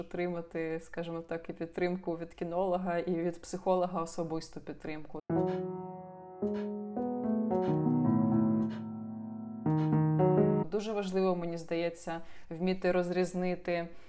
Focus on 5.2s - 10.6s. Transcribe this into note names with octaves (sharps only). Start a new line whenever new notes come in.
E3
F#3
G#3
B3
A3
F#3
D#3
B2
A2
A2
D#3
D#3
F#3
G#3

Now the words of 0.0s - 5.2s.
отримати, скажімо так, і підтримку від кінолога, і від психолога особисту підтримку.